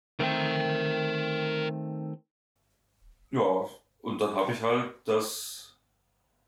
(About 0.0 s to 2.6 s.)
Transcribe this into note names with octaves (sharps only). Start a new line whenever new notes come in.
D#3 A3 C4 A#4 G5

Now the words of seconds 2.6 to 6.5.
Ja, und dann habe ich halt das